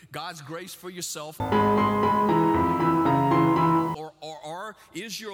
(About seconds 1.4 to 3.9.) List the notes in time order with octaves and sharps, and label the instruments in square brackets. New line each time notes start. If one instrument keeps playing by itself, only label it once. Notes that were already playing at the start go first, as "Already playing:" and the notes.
Already playing: [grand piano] G#1 [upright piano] A5
[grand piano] G#3 [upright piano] B5
[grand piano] G#3 [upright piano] C6
[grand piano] G#3 [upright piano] B5
[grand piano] E3 [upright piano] A#5
[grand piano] F2 [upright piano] B5
[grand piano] E3 [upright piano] B5
[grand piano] C#3 [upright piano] A#5
[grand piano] E3 [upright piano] C6
[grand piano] E3 [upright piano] B5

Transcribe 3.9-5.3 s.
or, or, or, is your